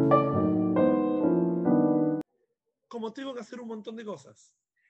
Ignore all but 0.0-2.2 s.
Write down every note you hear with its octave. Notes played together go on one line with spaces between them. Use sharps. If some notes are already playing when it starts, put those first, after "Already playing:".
Already playing: C#3 E3 A3 C#4 E4
D5
A2 F#3 A#3 D#4
E3 G#3 B3 D#4 C5
F3 A#3 C#4 E4
D#3 G3 B3 D4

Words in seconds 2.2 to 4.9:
Como tengo que hacer un montón de cosas,